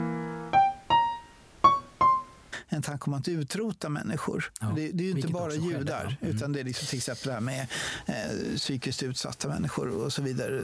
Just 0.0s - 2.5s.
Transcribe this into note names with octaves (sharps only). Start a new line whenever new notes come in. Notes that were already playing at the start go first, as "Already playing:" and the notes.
Already playing: E3 A#3
G5
A#5
C#6
C6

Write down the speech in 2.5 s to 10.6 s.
en tanke om att utrota människor. Ja, det, det, är ju inte bara judar, skedde, ja. mm. utan det är liksom till exempel det här med eh, psykiskt utsatta människor och så vidare.